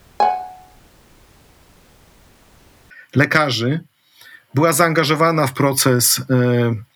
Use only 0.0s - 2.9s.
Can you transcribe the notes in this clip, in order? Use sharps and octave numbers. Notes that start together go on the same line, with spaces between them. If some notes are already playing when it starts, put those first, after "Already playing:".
F#5 G#5